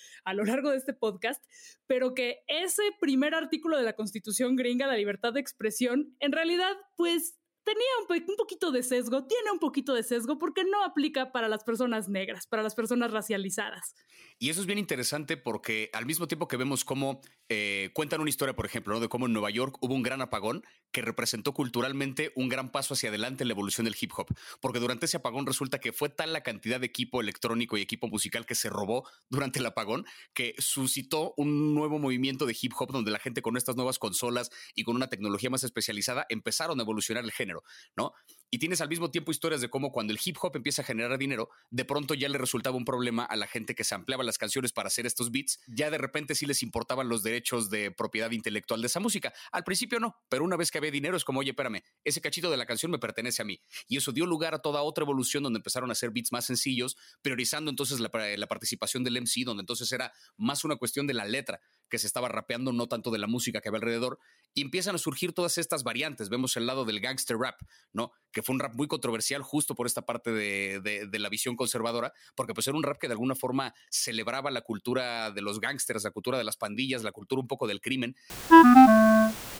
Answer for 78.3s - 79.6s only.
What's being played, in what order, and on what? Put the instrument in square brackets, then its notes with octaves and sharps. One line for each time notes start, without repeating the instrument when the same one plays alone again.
[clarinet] E4
B3
C4
A3